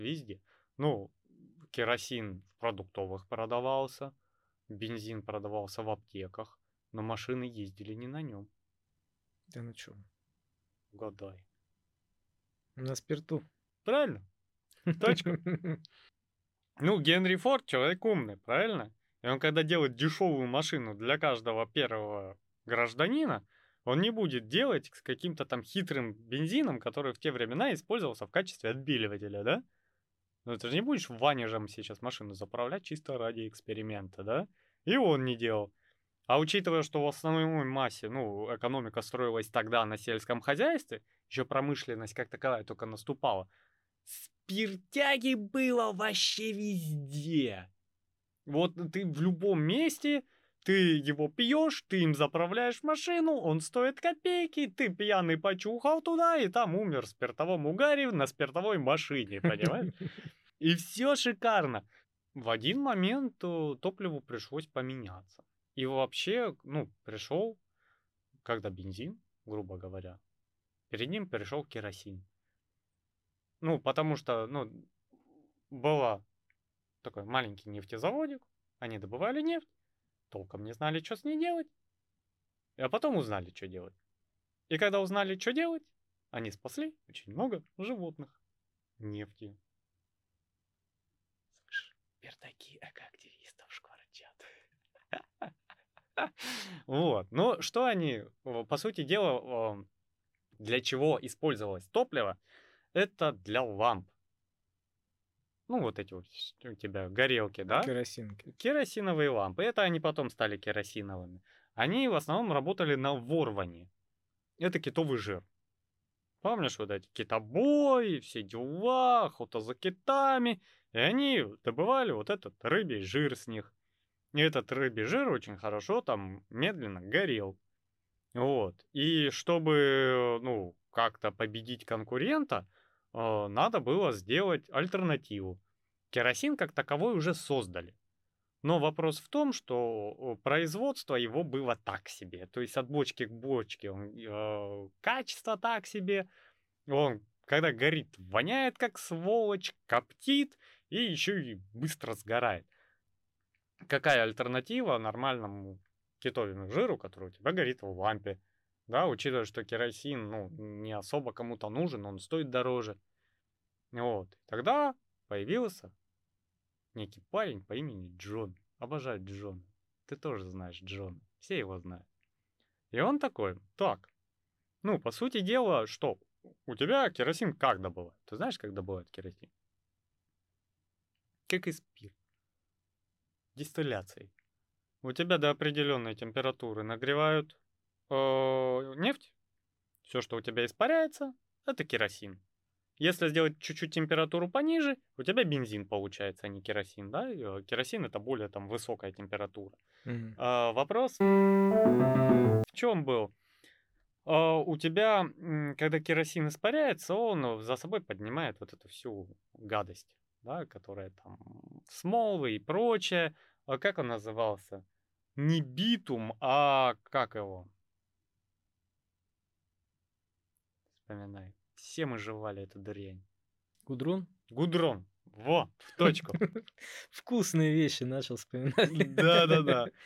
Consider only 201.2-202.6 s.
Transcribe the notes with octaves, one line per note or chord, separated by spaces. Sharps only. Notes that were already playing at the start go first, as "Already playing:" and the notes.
Already playing: G3
A3
B2
C3
C3
B2
A2